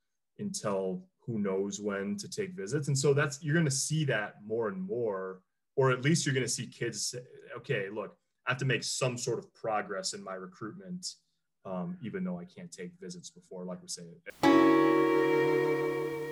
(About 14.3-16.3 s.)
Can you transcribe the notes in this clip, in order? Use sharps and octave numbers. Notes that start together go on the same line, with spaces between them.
D3 C#4 E4 F#4 A#4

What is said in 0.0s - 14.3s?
until who knows when to take visits. And so that's, you're going to see that more and more, or at least you're going to see kids say, okay, look, I have to make some sort of progress in my recruitment, um, even though I can't take visits before, like we say,